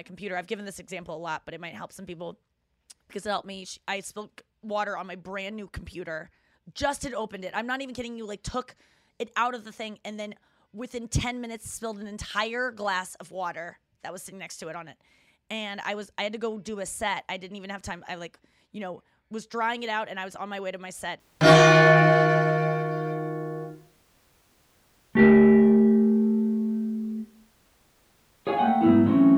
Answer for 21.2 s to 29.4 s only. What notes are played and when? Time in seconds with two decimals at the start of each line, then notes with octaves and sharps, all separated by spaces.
21.41 D#3 F4 F#4
25.15 A3 G4 A#4
28.47 G#4 C#5 F5 G#5
28.58 A3 A#3 F#5 G5
28.81 G#2 F#3 A3 B3 E4
29.06 E3 F#3 A3 C4 C#4